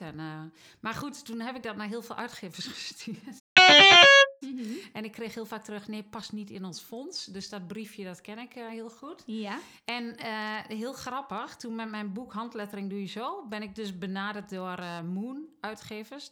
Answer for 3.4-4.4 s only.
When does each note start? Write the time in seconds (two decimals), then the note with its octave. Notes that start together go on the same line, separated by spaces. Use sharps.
3.58 F#4
3.69 D4
3.80 G4
3.91 F4
4.03 C#5